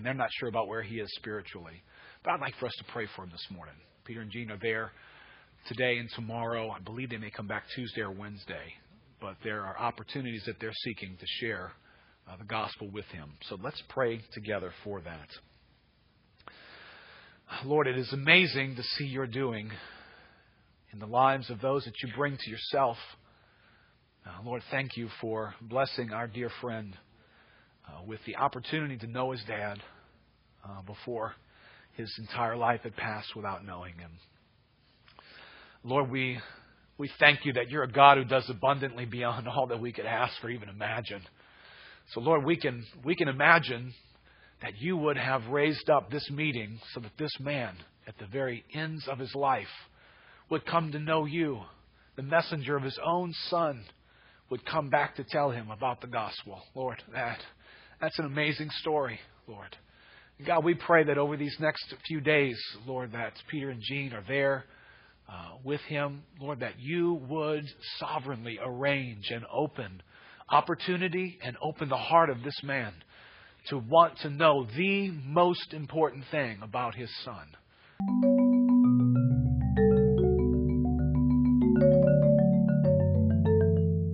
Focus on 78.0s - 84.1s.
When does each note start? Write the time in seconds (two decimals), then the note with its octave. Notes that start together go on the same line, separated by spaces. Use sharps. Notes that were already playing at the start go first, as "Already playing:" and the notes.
Already playing: G3
78.08 B3
78.23 B3 C#5
78.39 B3
78.53 B3
78.69 B3
78.84 B2
79.00 B2
79.16 C#3
79.31 D2
79.45 D2
79.61 G3
79.77 G3 A4
79.91 C#3
79.97 A4
80.07 D2
80.18 F#4
80.23 D2
80.39 B3
80.53 D3
80.69 B3
80.85 D2
80.99 D3
81.15 B3
81.31 B3
81.45 B3
81.62 A3 F#4
81.76 D3 C#5
81.92 F#3 C#5
82.02 D3 D5
82.22 A3 D5
82.38 F#3
82.53 A3
82.69 D3
82.84 F#2 C#5
83.00 F#2
83.14 A3 B4
83.31 E3
83.45 F#2 A4
83.61 E3
83.77 E3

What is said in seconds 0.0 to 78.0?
And they're not sure about where he is spiritually. But I'd like for us to pray for him this morning. Peter and Jean are there today and tomorrow. I believe they may come back Tuesday or Wednesday. But there are opportunities that they're seeking to share uh, the gospel with him. So let's pray together for that. Lord, it is amazing to see your doing in the lives of those that you bring to yourself. Uh, Lord, thank you for blessing our dear friend uh, with the opportunity to know his dad uh, before his entire life had passed without knowing him. Lord, we, we thank you that you're a God who does abundantly beyond all that we could ask or even imagine. So, Lord, we can, we can imagine that you would have raised up this meeting so that this man, at the very ends of his life, would come to know you, the messenger of his own son, would come back to tell him about the gospel. Lord, that that's an amazing story, Lord. God, we pray that over these next few days, Lord, that Peter and Jean are there uh, with him, Lord, that you would sovereignly arrange and open opportunity and open the heart of this man to want to know the most important thing about his son.